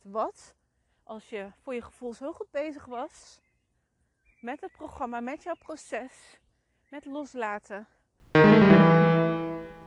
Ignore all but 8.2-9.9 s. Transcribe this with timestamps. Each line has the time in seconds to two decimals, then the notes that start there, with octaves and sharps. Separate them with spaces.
8.35 D#3
8.44 G#3
8.52 A3
8.61 G3
8.70 E3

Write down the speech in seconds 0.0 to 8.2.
Wat als je voor je gevoel zo goed bezig was met het programma, met jouw proces, met loslaten,